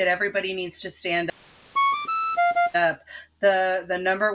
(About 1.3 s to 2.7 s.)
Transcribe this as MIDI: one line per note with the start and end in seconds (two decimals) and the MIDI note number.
1.76 1.93 85
1.93 2.04 86
2.08 2.34 88
2.37 2.50 77
2.56 2.66 77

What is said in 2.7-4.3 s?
up. the The number